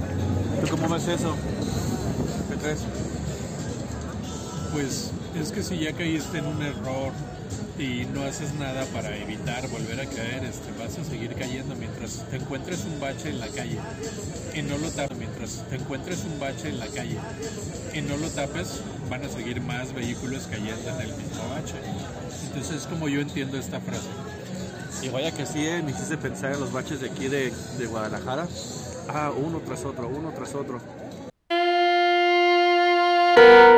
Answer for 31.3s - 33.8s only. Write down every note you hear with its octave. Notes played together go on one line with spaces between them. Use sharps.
F4
B3 A#4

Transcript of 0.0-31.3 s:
¿Tú cómo ves eso? ¿Qué crees? Pues es que si ya caíste en un error y no haces nada para evitar volver a caer, este, vas a seguir cayendo mientras te encuentres un bache en la calle y no lo tapes. Mientras te encuentres un bache en la calle y no lo tapes, van a seguir más vehículos cayendo en el mismo bache. Entonces es como yo entiendo esta frase. Y vaya que sí, eh, me hiciste pensar en los baches de aquí de, de Guadalajara. Ah, uno tras otro, uno tras otro.